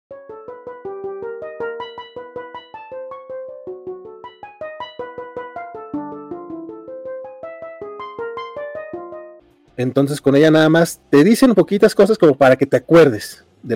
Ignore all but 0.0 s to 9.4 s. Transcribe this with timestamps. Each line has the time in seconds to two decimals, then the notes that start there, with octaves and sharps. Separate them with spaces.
0.11 C#5
0.29 A4
0.48 B4
0.67 B4
0.85 G4
1.04 G4
1.22 A#4
1.42 D#5
1.60 A#4
1.80 B5
1.98 B5
2.16 B4
2.36 B4
2.55 B5
2.74 A5
2.92 C5
3.11 C#6
3.30 C5
3.49 D5
3.67 F#4
3.87 F#4
4.05 A4
4.24 B5
4.43 G#5
4.61 D#5
4.80 B5
4.99 B4
5.18 B4
5.37 B4
5.56 F5
5.75 A4
5.94 D4
6.12 A4
6.31 F4
6.50 E4
6.69 A4
6.88 C5
7.05 C5
7.25 G#5
7.43 E5
7.62 E5
7.82 G#4
8.00 C6
8.19 A#4
8.37 C6
8.57 D5
8.75 D#5
8.93 F4
9.12 D#5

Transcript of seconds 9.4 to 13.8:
Entonces con ella nada más te dicen poquitas cosas como para que te acuerdes de